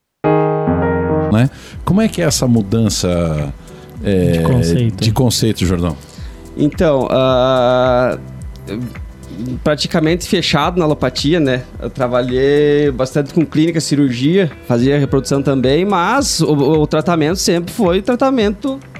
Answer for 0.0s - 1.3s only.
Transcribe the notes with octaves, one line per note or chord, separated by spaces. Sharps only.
D#3 G#4
F2
A#4
D#3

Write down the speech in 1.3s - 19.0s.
né? Como é que é essa mudança é, de, conceito. de conceito, Jordão? Então, uh, praticamente fechado na alopatia, né? Eu trabalhei bastante com clínica, cirurgia, fazia reprodução também, mas o, o tratamento sempre foi tratamento